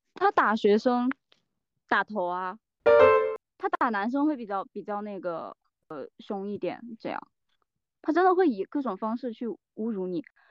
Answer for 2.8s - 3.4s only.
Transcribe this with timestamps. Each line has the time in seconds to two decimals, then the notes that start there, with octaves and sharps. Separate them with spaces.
2.86 A#4 D5
2.99 A4 C5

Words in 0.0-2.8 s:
他打学生打头啊，